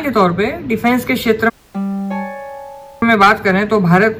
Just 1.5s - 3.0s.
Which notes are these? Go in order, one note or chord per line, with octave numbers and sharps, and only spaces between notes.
G3
C#5 G#5 A5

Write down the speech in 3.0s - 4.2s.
में बात करें तो भारत